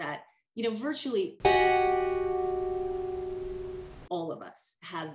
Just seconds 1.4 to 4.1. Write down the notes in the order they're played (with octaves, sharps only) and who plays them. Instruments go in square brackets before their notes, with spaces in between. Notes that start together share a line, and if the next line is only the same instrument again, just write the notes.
[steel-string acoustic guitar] F#4 G4 D#5 F#5 G#5